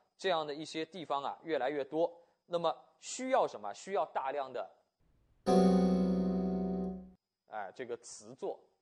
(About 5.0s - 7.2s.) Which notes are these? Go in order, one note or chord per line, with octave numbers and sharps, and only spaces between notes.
C2 C3 F#3 B3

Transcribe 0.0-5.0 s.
这样的一些地方啊，越来越多。那么需要什么？需要大量的